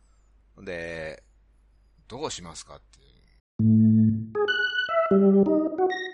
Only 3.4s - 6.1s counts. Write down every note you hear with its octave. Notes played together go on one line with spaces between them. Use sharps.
A2
G#4
F#6
E5
G3
D#4
F#4
A#6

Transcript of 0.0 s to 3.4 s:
で、どうしますかって、